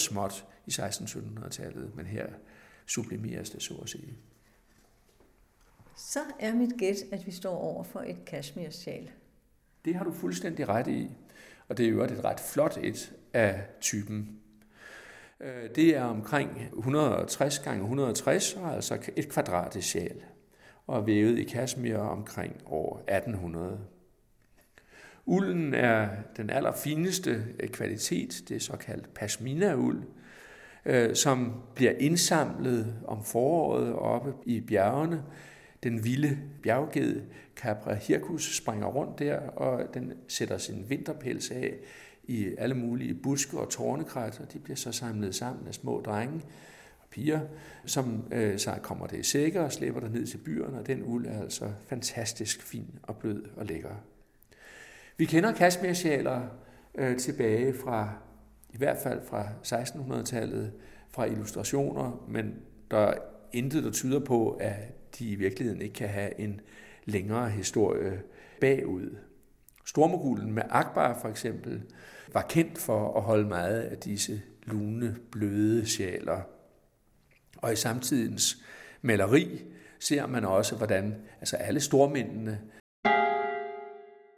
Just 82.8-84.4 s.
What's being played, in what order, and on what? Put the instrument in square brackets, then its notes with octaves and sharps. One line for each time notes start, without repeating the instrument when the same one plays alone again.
[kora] G4 G#4 F5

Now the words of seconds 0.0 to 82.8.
småt i 1600-1700-tallet, men her sublimeres det, så at sige. Så er mit gæt, at vi står over for et kashmir-sjal. Det har du fuldstændig ret i, og det er jo et ret flot et af typen. Øh, det er omkring 160 gange 160, altså et kvadratisk sjal, og vævet i kashmir omkring år 1800. Ulden er den allerfineste kvalitet, det er såkaldt pashmina-uld, øh, som bliver indsamlet om foråret oppe i bjergene den vilde bjergged Capra hircus springer rundt der, og den sætter sin vinterpels af i alle mulige buske og tårnekrat, og de bliver så samlet sammen af små drenge og piger, som øh, så kommer det i sækker og slæber der ned til byerne, og den uld er altså fantastisk fin og blød og lækker. Vi kender kashmirsjaler øh, tilbage fra, i hvert fald fra 1600-tallet, fra illustrationer, men der intet, der tyder på, at de i virkeligheden ikke kan have en længere historie bagud. Stormogulen med Akbar for eksempel var kendt for at holde meget af disse lune, bløde sjaler. Og i samtidens maleri ser man også, hvordan altså alle stormændene